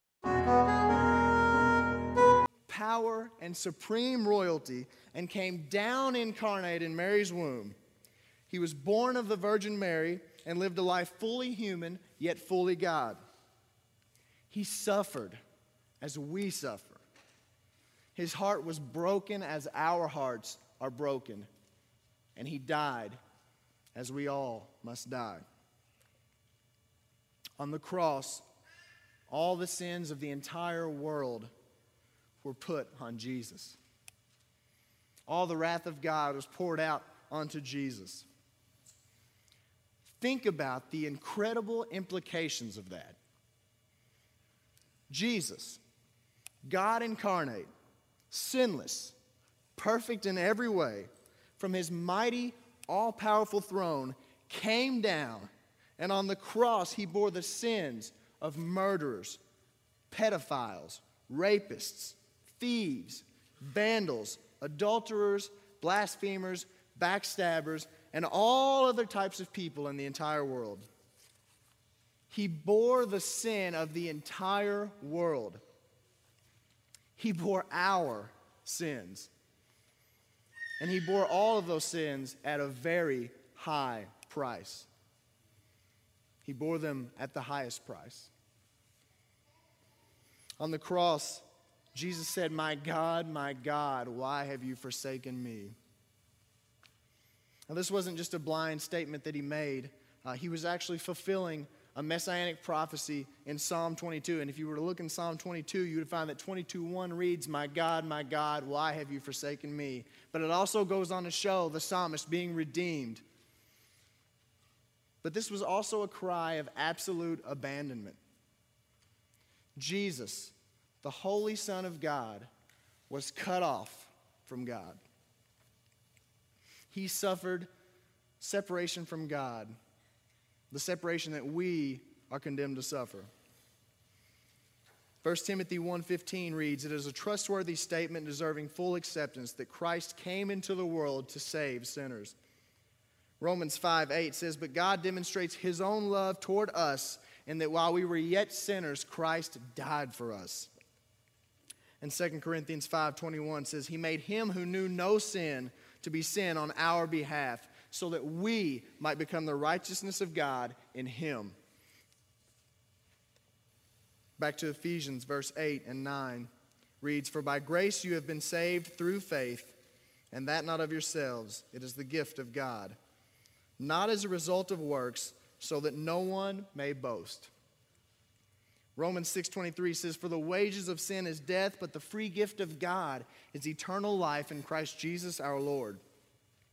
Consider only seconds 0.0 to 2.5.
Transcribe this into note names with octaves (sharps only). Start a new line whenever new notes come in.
E2 B2 G#3 F#4
B3
G#4
E2 B2 G#3 A#4
E2 B2 G#3
E2 B2 G#3 B4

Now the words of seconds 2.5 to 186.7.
power, and supreme royalty, and came down incarnate in Mary's womb. He was born of the Virgin Mary and lived a life fully human, yet fully God. He suffered as we suffer. His heart was broken as our hearts are broken, and he died as we all must die. On the cross, all the sins of the entire world were put on Jesus. All the wrath of God was poured out onto Jesus. Think about the incredible implications of that. Jesus, God incarnate, sinless, perfect in every way, from his mighty, all powerful throne, came down, and on the cross he bore the sins of murderers, pedophiles, rapists, thieves, vandals, adulterers, blasphemers, backstabbers, and all other types of people in the entire world. He bore the sin of the entire world. He bore our sins. And He bore all of those sins at a very high price. He bore them at the highest price. On the cross, Jesus said, My God, my God, why have you forsaken me? Now, this wasn't just a blind statement that he made, uh, he was actually fulfilling a messianic prophecy in Psalm 22. And if you were to look in Psalm 22, you would find that 22:1 reads, "My God, my God, why have you forsaken me?" But it also goes on to show the psalmist being redeemed. But this was also a cry of absolute abandonment. Jesus, the Holy Son of God, was cut off from God. He suffered separation from God, the separation that we are condemned to suffer. 1 Timothy 1:15 reads, "It is a trustworthy statement deserving full acceptance that Christ came into the world to save sinners." Romans 5 8 says, But God demonstrates his own love toward us in that while we were yet sinners, Christ died for us. And 2 Corinthians 5:21 says he made him who knew no sin to be sin on our behalf so that we might become the righteousness of God in him. Back to Ephesians verse 8 and 9 reads for by grace you have been saved through faith and that not of yourselves it is the gift of God not as a result of works so that no one may boast. Romans 6:23 says for the wages of sin is death but the free gift of God is eternal life in Christ Jesus our Lord.